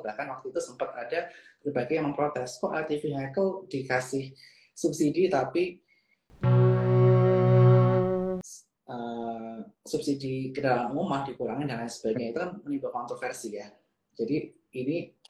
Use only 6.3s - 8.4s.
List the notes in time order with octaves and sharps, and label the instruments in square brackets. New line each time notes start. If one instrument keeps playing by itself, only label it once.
[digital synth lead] B2 [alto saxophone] F#3